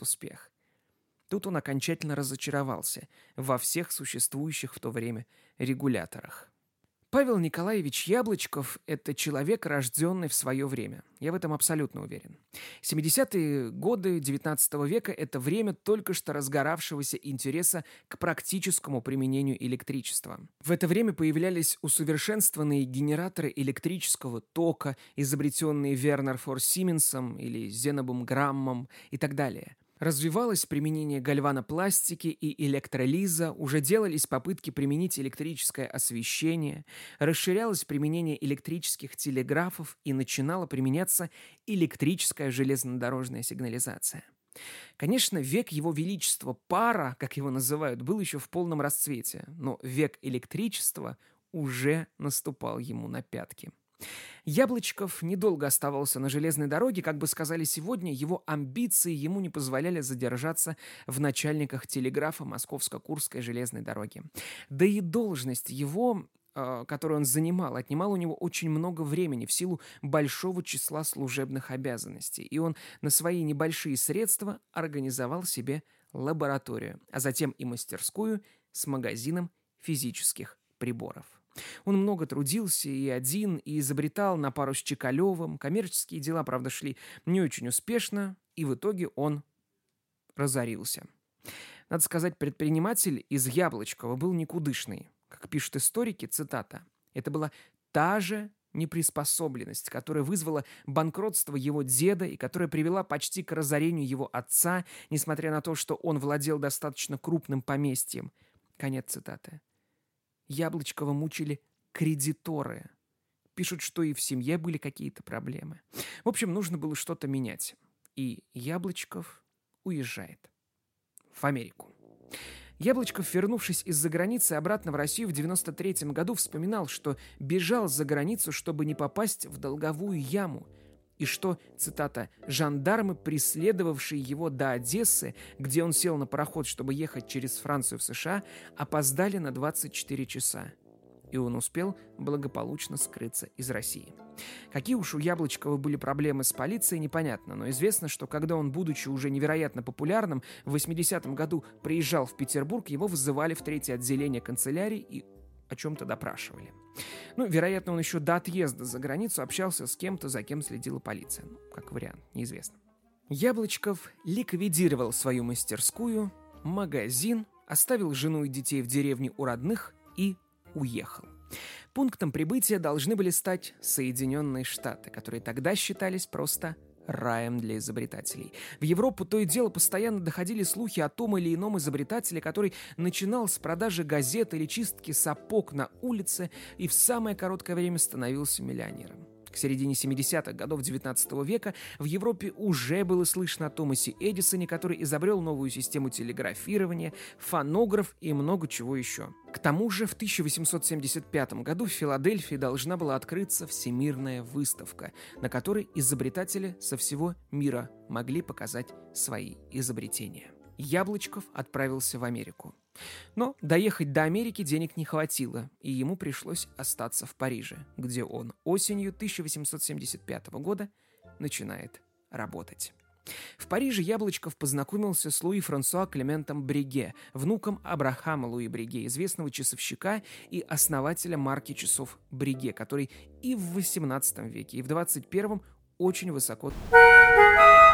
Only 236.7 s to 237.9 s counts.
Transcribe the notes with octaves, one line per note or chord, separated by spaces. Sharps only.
A#4 F#5 F#6
G#4
E5 D#6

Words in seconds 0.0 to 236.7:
успех? Тут он окончательно разочаровался во всех существующих в то время регуляторах. Павел Николаевич Яблочков– это человек, рожденный в свое время. Я в этом абсолютно уверен. 70-е годы XIX века– это время только что разгоравшегося интереса к практическому применению электричества. В это время появлялись усовершенствованные генераторы электрического тока, изобретенные Вернер Фор Сименсом или Зенобом Граммом и так далее– Развивалось применение гальванопластики и электролиза, уже делались попытки применить электрическое освещение, расширялось применение электрических телеграфов и начинала применяться электрическая железнодорожная сигнализация. Конечно, век его величества пара, как его называют, был еще в полном расцвете, но век электричества уже наступал ему на пятки. Яблочков недолго оставался на железной дороге, как бы сказали сегодня, его амбиции ему не позволяли задержаться в начальниках телеграфа Московско-Курской железной дороги. Да и должность его э, которую он занимал, отнимал у него очень много времени в силу большого числа служебных обязанностей, и он на свои небольшие средства организовал себе лабораторию, а затем и мастерскую с магазином физических приборов. Он много трудился и один, и изобретал на пару с Чекалевым. Коммерческие дела, правда, шли не очень успешно, и в итоге он разорился. Надо сказать, предприниматель из Яблочкова был никудышный. Как пишут историки, цитата, «Это была та же неприспособленность, которая вызвала банкротство его деда и которая привела почти к разорению его отца, несмотря на то, что он владел достаточно крупным поместьем». Конец цитаты. Яблочкова мучили кредиторы. Пишут, что и в семье были какие-то проблемы. В общем, нужно было что-то менять. И Яблочков уезжает в Америку. Яблочков, вернувшись из-за границы обратно в Россию в 93 году, вспоминал, что бежал за границу, чтобы не попасть в долговую яму, и что, цитата, «жандармы, преследовавшие его до Одессы, где он сел на пароход, чтобы ехать через Францию в США, опоздали на 24 часа и он успел благополучно скрыться из России. Какие уж у Яблочкова были проблемы с полицией, непонятно, но известно, что когда он, будучи уже невероятно популярным, в 80-м году приезжал в Петербург, его вызывали в третье отделение канцелярии и о чем-то допрашивали. Ну, вероятно, он еще до отъезда за границу общался с кем-то, за кем следила полиция. Ну, как вариант, неизвестно. Яблочков ликвидировал свою мастерскую, магазин, оставил жену и детей в деревне у родных и уехал. Пунктом прибытия должны были стать Соединенные Штаты, которые тогда считались просто раем для изобретателей. В Европу то и дело постоянно доходили слухи о том или ином изобретателе, который начинал с продажи газет или чистки сапог на улице и в самое короткое время становился миллионером. К середине 70-х годов XIX века в Европе уже было слышно о Томасе Эдисоне, который изобрел новую систему телеграфирования, фонограф и много чего еще. К тому же в 1875 году в Филадельфии должна была открыться Всемирная выставка, на которой изобретатели со всего мира могли показать свои изобретения. Яблочков отправился в Америку. Но доехать до Америки денег не хватило, и ему пришлось остаться в Париже, где он осенью 1875 года начинает работать. В Париже Яблочков познакомился с Луи Франсуа Клементом Бриге, внуком Абрахама Луи Бриге, известного часовщика и основателя марки часов Бриге, который и в XVIII веке, и в XXI очень высоко